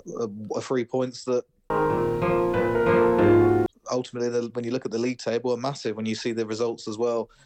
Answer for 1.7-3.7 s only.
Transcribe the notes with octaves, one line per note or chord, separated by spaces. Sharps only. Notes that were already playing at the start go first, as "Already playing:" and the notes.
Already playing: D#3 G#3 C4 A#4
A#2
F3 A#3
A#2 B4
A#4
F3 A#3
A4
G#2 F4
F#4